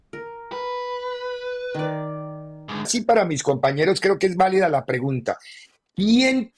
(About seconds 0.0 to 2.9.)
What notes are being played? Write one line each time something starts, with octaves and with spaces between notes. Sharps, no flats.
A#4
B4
D#3 D5
G#2 D3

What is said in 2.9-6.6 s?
sí, para mis compañeros, creo que es válida la pregunta. ¿Quién